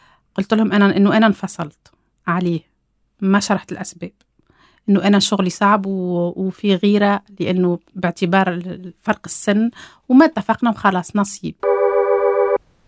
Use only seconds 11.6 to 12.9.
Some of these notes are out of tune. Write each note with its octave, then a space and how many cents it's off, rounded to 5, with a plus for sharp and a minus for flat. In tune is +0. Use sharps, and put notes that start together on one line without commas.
G4 +45 B4 +0 D5 -40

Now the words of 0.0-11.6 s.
قلت لهم أنا إنه أنا انفصلت. عليه ما شرحت الأسباب. إنه أنا شغلي صعب وفي غيرة لأنه باعتبار فرق السن وما اتفقنا وخلاص نصيب.